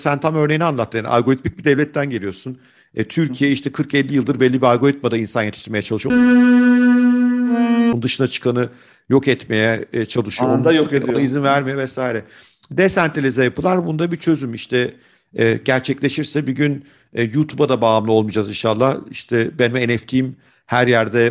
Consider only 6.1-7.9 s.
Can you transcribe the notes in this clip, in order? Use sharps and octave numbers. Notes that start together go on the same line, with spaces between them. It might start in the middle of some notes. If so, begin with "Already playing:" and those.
Already playing: B3
A#3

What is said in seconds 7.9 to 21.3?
Onun dışına çıkanı yok etmeye e, çalışıyor. Anında Onu, yok ediyor. Ona izin vermiyor vesaire. Desentralize yapılar bunda bir çözüm. İşte e, gerçekleşirse bir gün e, YouTube'a da bağımlı olmayacağız inşallah. İşte benim NFT'im her yerde